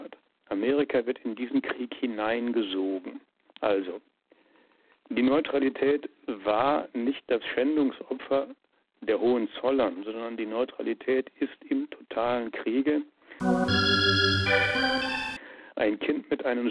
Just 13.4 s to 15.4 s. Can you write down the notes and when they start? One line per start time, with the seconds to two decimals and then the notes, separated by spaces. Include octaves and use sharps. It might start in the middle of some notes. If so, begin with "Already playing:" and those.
13.41 F#3 B3
13.68 G2 F6 G#6
14.46 B4 D5 G5
14.75 C4 G6
15.02 A5